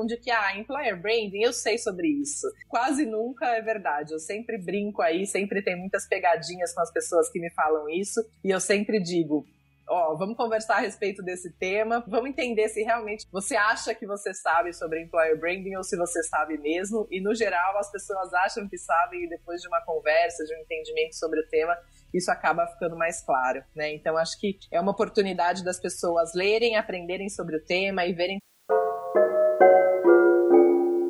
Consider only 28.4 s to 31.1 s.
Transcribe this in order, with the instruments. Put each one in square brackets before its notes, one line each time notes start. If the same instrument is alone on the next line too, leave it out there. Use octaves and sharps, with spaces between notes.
[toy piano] A4 C5 F5 A#5 C#6
F#4 A#4 D#5
F#4 A#4 C#5 F#5
F4 G#4 B4
C#4 F4 A4 D5 G5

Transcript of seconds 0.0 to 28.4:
de que, ah, employer branding, eu sei sobre isso. Quase nunca é verdade. Eu sempre brinco aí, sempre tem muitas pegadinhas com as pessoas que me falam isso e eu sempre digo, ó, vamos conversar a respeito desse tema, vamos entender se realmente você acha que você sabe sobre employer branding ou se você sabe mesmo. E no geral, as pessoas acham que sabem e depois de uma conversa, de um entendimento sobre o tema, isso acaba ficando mais claro, né? Então acho que é uma oportunidade das pessoas lerem, aprenderem sobre o tema e verem